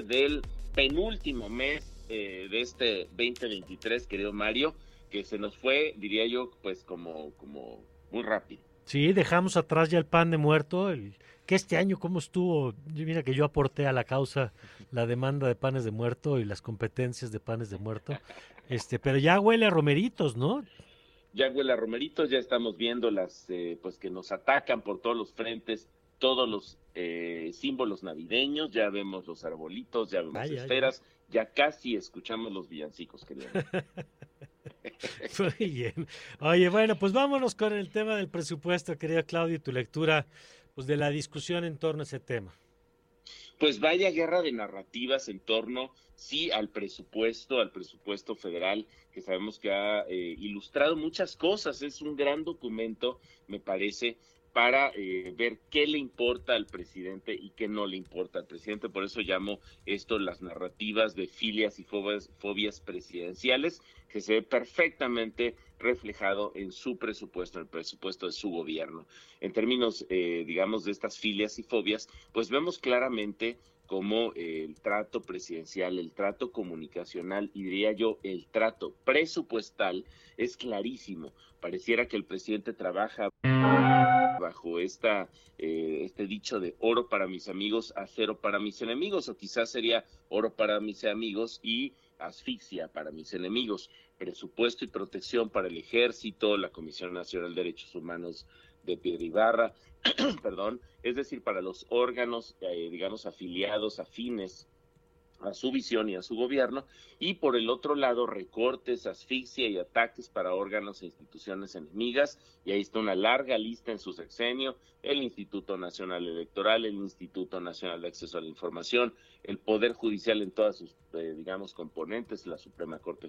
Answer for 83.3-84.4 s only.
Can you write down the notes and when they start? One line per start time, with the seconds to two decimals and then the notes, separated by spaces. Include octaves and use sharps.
83.44 C3
83.62 G#3 C#4 A#4
83.83 C4 F#5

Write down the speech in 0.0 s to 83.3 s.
del penúltimo mes eh, de este 2023, querido Mario, que se nos fue, diría yo, pues como, como muy rápido. Sí, dejamos atrás ya el pan de muerto, que este año cómo estuvo, mira que yo aporté a la causa la demanda de panes de muerto y las competencias de panes de muerto, este, pero ya huele a romeritos, ¿no? Ya huele a romeritos, ya estamos viendo las, eh, pues que nos atacan por todos los frentes, todos los eh, símbolos navideños, ya vemos los arbolitos, ya vemos esferas, ya casi escuchamos los villancicos, querido. Muy bien. Oye, bueno, pues vámonos con el tema del presupuesto, querida Claudia, y tu lectura pues, de la discusión en torno a ese tema. Pues vaya guerra de narrativas en torno, sí, al presupuesto, al presupuesto federal, que sabemos que ha eh, ilustrado muchas cosas. Es un gran documento, me parece, para eh, ver qué le importa al presidente y qué no le importa al presidente. Por eso llamo esto las narrativas de filias y fobias, presidenciales, que se ve perfectamente reflejado en su presupuesto, en el presupuesto de su gobierno. En términos, eh, digamos, de estas filias y fobias, pues vemos claramente como el trato presidencial, el trato comunicacional y diría yo el trato presupuestal es clarísimo. Pareciera que el presidente trabaja